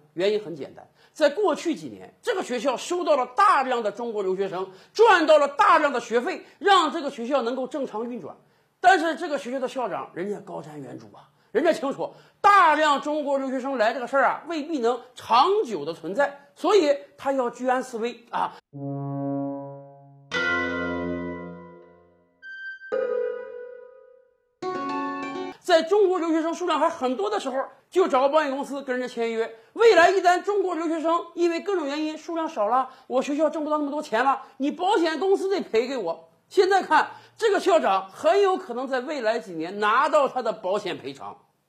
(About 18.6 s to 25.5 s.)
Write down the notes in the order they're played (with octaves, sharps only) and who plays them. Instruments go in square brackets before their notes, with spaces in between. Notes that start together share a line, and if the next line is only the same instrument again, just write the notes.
[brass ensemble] C#3
[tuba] F2 [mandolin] F4 B4 D#5
[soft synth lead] G6
[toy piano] A4 C5 [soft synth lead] B4
[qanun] F#4
C#4
A5
G5
F#4